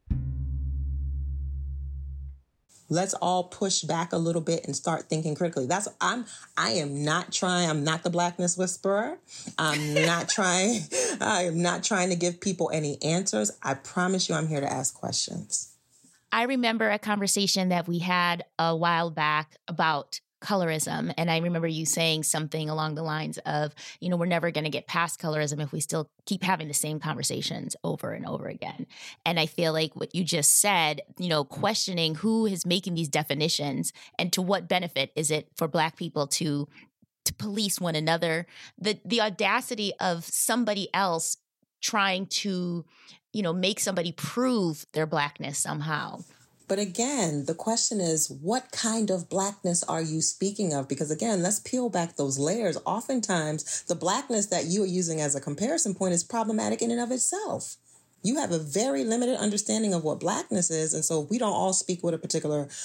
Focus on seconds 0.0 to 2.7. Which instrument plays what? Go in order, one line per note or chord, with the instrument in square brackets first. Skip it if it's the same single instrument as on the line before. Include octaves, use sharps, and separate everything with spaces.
[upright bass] C#2 C3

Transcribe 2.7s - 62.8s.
Let's all push back a little bit and start thinking critically. That's I'm I am not trying, I'm not the blackness whisperer. I'm not trying, I am not trying to give people any answers. I promise you I'm here to ask questions. I remember a conversation that we had a while back about colorism. And I remember you saying something along the lines of, you know, we're never going to get past colorism if we still keep having the same conversations over and over again. And I feel like what you just said, you know, questioning who is making these definitions and to what benefit is it for Black people to to police one another the the audacity of somebody else trying to you know, make somebody prove their blackness somehow. But again, the question is, what kind of blackness are you speaking of? Because again, let's peel back those layers. Oftentimes, the blackness that you are using as a comparison point is problematic in and of itself. You have a very limited understanding of what blackness is. And so if we don't all speak with a particular